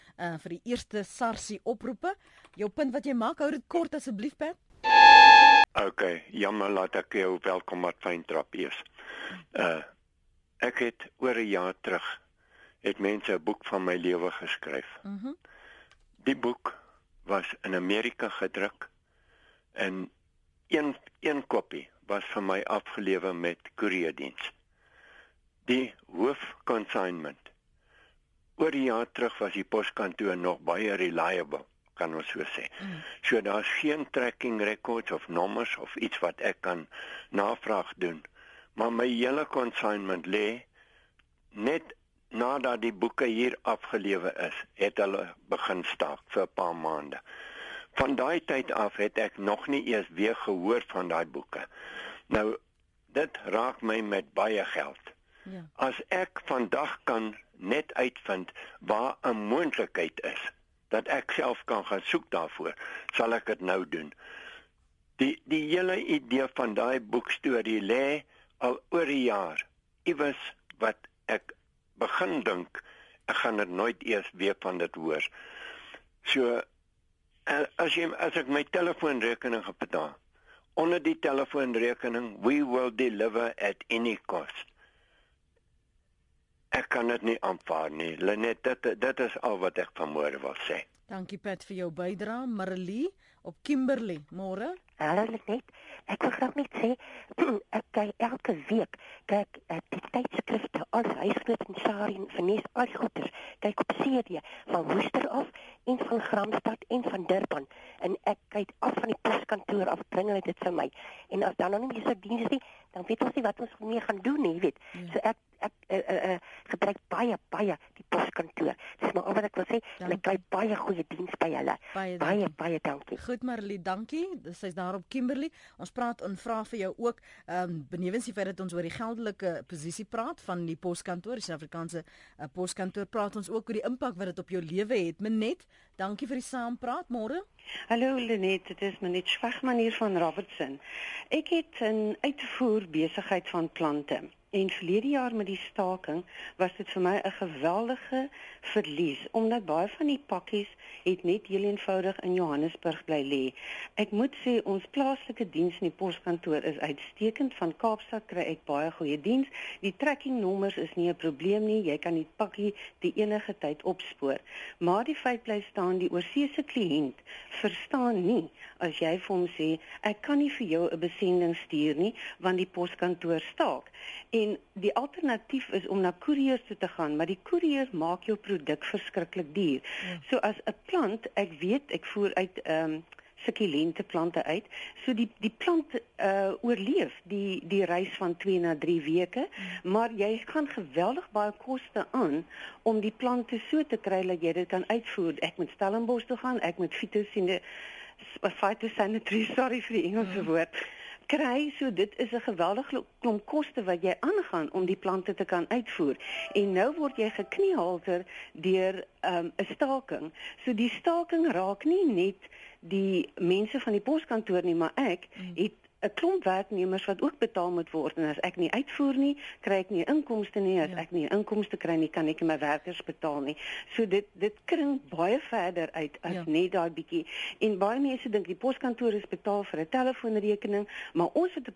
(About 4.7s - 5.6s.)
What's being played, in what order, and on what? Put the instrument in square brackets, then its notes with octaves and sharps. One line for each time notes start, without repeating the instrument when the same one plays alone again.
[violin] G#5 A5